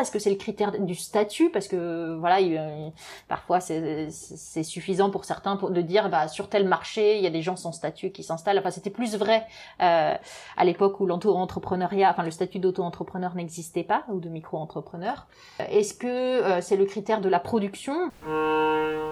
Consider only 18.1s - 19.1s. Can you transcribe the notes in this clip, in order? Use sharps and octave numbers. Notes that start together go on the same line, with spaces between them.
D#3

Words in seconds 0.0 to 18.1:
Est-ce que c'est le critère du statut? Parce que voilà, il, parfois c'est suffisant pour certains de dire bah sur tel marché il y a des gens sans statut qui s'installent. Enfin c'était plus vrai euh, à l'époque où l'auto-entrepreneuriat, enfin le statut d'auto-entrepreneur n'existait pas ou de micro-entrepreneur. Est-ce que euh, c'est le critère de la production?